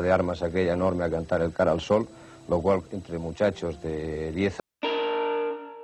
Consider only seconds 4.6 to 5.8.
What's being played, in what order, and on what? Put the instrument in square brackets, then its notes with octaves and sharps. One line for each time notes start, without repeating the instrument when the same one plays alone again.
[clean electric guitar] D4 A#4